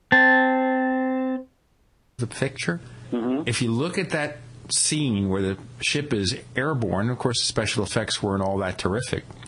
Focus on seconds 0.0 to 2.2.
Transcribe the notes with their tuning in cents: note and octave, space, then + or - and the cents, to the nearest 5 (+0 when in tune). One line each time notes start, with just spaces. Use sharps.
C4 -10 A5 +0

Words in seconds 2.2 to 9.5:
the picture, mm-hmm. if you look at that scene where the ship is airborne, of course, the special effects weren't all that terrific.